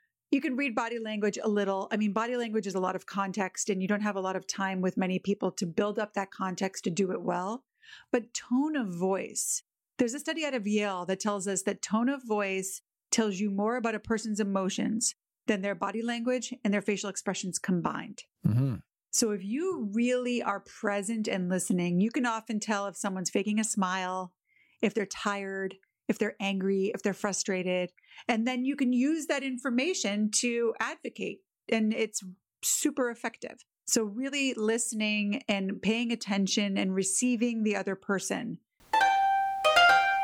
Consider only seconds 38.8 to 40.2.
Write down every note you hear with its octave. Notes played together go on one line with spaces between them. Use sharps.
A5
G5
D#5
F5
G5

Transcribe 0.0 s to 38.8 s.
you can read body language a little. I mean, body language is a lot of context, and you don't have a lot of time with many people to build up that context to do it well. But tone of voice there's a study out of Yale that tells us that tone of voice tells you more about a person's emotions than their body language and their facial expressions combined. Mm-hmm. So if you really are present and listening, you can often tell if someone's faking a smile, if they're tired, if they're angry, if they're frustrated. And then you can use that information to advocate. And it's super effective. So really listening and paying attention and receiving the other person